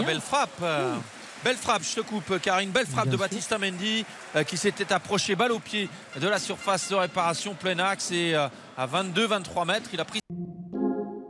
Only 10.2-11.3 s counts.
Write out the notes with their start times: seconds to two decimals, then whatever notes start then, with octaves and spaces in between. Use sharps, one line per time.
10.30 F3
10.73 G#3 C4 F4 G#4